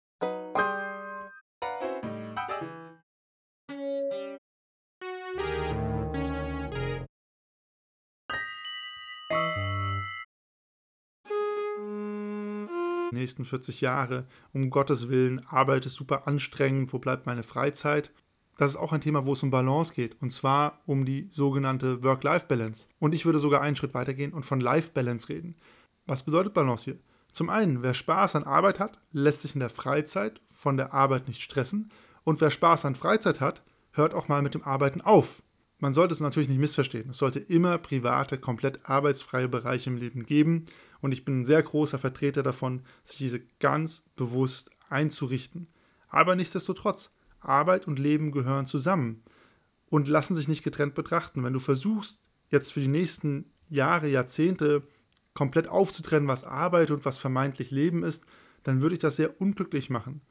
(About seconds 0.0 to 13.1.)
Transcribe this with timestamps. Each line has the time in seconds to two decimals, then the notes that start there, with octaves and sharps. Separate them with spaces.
0.21 F#3 D#4 B4
0.55 G3 G#4 G5 C6 D#6 G6
1.62 B4 D5 F5 F#5 A#5
1.80 C4 C#4 E4 F#4 B4 C5
2.03 A2 G3 D#4
2.36 F#5 G5 B5 D#6 E6 G6
2.48 G4 G#4 D5 D#5 D#6 E6
2.61 E3
3.69 C#4
4.11 G3
5.01 F#4
5.38 D2 D#3 G4 G#4 A#4
5.71 A2
6.14 C#4
6.72 F1 G#4 A#4
8.30 D#6 G6 A#6 B6
8.65 F#7
9.30 E3 D#5 C#6 E6 B6 C7
9.56 G2
11.27 G#4
11.80 G#3
12.70 F4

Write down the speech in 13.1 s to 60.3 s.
nächsten 40 Jahre, um Gottes Willen, Arbeit ist super anstrengend, wo bleibt meine Freizeit? Das ist auch ein Thema, wo es um Balance geht, und zwar um die sogenannte Work-Life-Balance. Und ich würde sogar einen Schritt weitergehen und von Life-Balance reden. Was bedeutet Balance hier? Zum einen, wer Spaß an Arbeit hat, lässt sich in der Freizeit von der Arbeit nicht stressen. Und wer Spaß an Freizeit hat, hört auch mal mit dem Arbeiten auf. Man sollte es natürlich nicht missverstehen. Es sollte immer private, komplett arbeitsfreie Bereiche im Leben geben. Und ich bin ein sehr großer Vertreter davon, sich diese ganz bewusst einzurichten. Aber nichtsdestotrotz, Arbeit und Leben gehören zusammen und lassen sich nicht getrennt betrachten. Wenn du versuchst, jetzt für die nächsten Jahre, Jahrzehnte komplett aufzutrennen, was Arbeit und was vermeintlich Leben ist, dann würde ich das sehr unglücklich machen.